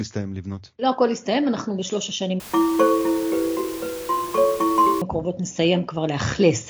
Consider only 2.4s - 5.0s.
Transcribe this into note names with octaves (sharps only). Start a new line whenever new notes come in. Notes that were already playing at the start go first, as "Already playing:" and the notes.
E4 D6
A4 C5 C#6
E4
G4 B4
F#4
B4
F4 C6
A4 C#5 C#6
E4 C#6
C6
G4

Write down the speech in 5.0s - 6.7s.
הקרובות נסיים כבר לאכלס